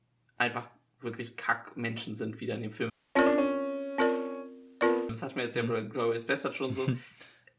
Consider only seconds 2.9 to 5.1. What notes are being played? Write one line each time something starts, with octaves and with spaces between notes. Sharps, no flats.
C4 C#4 F4 A#4 D5
D4
C#4
C4 F4 A#4 D5
B3 C4 F4 A#4 D5